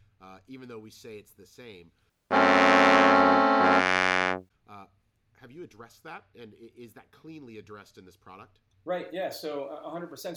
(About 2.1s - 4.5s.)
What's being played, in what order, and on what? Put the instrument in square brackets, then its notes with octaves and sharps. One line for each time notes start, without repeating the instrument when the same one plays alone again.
[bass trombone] F#2 [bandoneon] A3 C4 C#4
[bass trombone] F#2